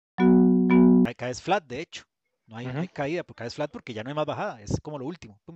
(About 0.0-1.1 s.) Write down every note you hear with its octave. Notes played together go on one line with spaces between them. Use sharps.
F#3 B3 F#4
F#3 B3 F#4